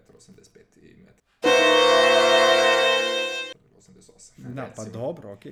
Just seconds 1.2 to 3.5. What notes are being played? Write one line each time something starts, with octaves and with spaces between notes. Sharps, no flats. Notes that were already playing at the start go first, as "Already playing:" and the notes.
A#2 D#4 B4 C5 E5 F#5 C#6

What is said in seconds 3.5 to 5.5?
1,88. Da, pa dobro, okej.